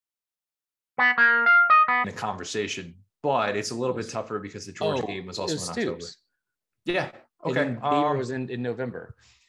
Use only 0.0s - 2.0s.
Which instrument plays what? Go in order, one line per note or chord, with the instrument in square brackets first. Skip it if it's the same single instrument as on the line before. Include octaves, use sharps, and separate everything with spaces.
[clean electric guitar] B3
A#3
F5
D#5
B3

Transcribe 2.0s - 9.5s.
the conversation, but it's a little bit tougher because the Georgia oh, game was also was in October. Yeah. Okay. And Beaver um, was in, in November.